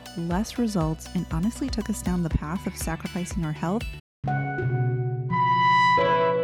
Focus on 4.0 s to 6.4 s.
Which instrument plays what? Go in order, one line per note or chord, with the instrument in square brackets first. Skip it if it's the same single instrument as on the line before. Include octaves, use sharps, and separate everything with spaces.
[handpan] C#3 G#3 F#5
B2 F#4
[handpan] F3 [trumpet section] B5
[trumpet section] E4 [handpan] B4 C#5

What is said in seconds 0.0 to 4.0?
less results, and honestly took us down the path of sacrificing our health